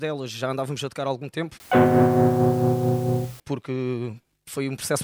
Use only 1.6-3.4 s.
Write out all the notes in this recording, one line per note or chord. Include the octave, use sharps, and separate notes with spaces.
G#1 B2 C5 F#5